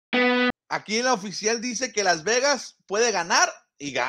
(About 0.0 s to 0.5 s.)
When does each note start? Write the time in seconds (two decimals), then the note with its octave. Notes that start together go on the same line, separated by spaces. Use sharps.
0.14 B3